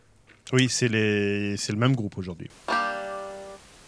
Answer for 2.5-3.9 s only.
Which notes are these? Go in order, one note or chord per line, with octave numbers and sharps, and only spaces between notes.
G3 A#3 D4 G4